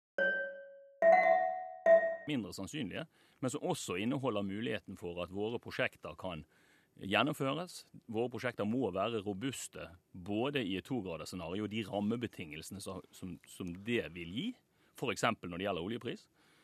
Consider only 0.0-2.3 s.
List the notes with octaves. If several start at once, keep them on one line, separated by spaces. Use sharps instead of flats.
C#5
E5
F#5
E5
E5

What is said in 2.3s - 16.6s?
mindre sannsynlige, men som også inneholder muligheten for at våre prosjekter kan gjennomføres. Våre prosjekter må være robuste både i et togradersscenario og de rammebetingelsene som, som, det vil gi, f.eks. når det gjelder oljepris.